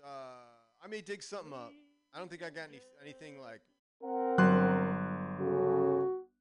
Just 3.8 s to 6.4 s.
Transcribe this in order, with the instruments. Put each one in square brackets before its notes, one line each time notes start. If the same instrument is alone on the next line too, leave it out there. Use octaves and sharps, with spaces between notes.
[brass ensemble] C4 A#4 F#5
[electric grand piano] G1 C6 F#6 [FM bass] F#3
[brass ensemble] C#3 C#4 A4 [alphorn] F#4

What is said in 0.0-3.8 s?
Uh, I may dig something up. I don't think I got any anything like